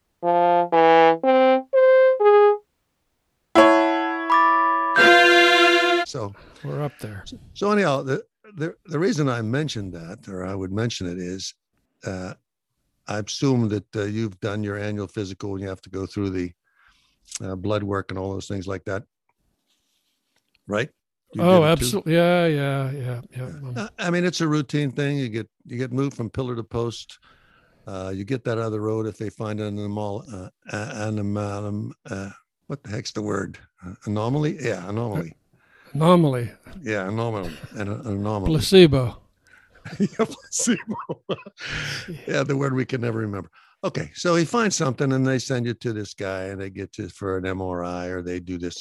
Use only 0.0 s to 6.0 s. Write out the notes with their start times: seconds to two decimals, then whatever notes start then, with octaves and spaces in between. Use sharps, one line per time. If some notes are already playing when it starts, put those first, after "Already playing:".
0.24 F3
0.73 E3
1.24 C4
1.74 C5
2.20 G#4
3.55 E4 C#5 F#5 A5
4.30 B5 D6 A6
4.96 F4 B4 F5 G6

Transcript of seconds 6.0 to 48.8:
So we're up there. So, so anyhow the, the the reason i mentioned that or i would mention it is uh, i assume that uh, you've done your annual physical and you have to go through the uh, blood work and all those things like that right you oh, absolutely. Yeah, yeah, yeah, yeah. Uh, I mean, it's a routine thing. You get you get moved from pillar to post. Uh, you get that other road if they find an animal, uh, animal, uh, what the heck's the word? Uh, anomaly? Yeah, anomaly. Anomaly. Yeah, anomaly. An, an anomaly. Placebo. yeah, placebo. yeah, the word we can never remember. Okay, so he finds something and they send you to this guy and they get you for an MRI or they do this.